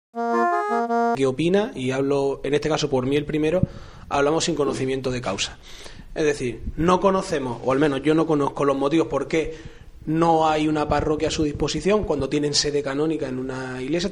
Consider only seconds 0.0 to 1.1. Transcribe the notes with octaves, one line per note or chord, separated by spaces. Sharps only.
A#3
F4
G#4
A#3
A#3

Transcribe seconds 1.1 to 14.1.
que opina, y hablo en este caso por mí el primero, hablamos sin conocimiento de causa. Es decir, no conocemos, o al menos yo no conozco los motivos por qué no hay una parroquia a su disposición cuando tienen sede canónica en una iglesia.